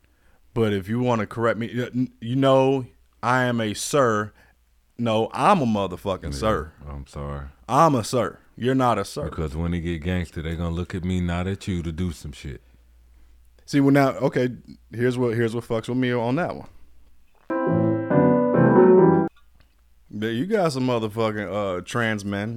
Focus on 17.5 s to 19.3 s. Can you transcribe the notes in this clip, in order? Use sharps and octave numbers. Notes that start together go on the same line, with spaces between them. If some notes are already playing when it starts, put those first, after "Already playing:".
Already playing: C4 E4
A2 E3
F#2 D3 B3 D4
E2 C3 E3 A3 C4
G3 B3
F#3 A3
F#3
F#2 E3 G3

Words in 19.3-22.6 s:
You got some motherfucking uh, trans men.